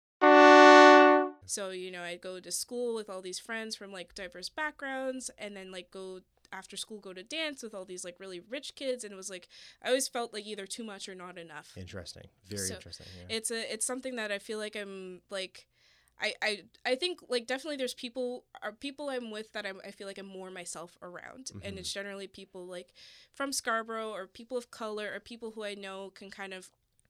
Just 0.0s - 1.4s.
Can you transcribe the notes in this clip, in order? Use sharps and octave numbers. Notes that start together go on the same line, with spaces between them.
D4 F#4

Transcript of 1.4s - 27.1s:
So, you know, I'd go to school with all these friends from like diverse backgrounds and then like go after school go to dance with all these like really rich kids and it was like I always felt like either too much or not enough Interesting. Very So, interesting. Yeah. it's a it's something that I feel like I'm like I I, I think like definitely there's people are people I'm with that I'm, I feel like I'm more myself around and it's generally people like from Scarborough or people of color or people who I know can kind of